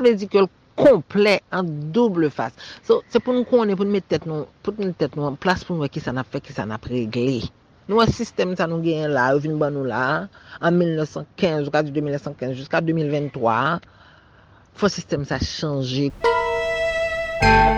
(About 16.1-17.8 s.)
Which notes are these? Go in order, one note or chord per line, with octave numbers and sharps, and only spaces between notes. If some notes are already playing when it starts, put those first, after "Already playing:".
A#4 E5 B5
G1 A3 G5 C7 D#7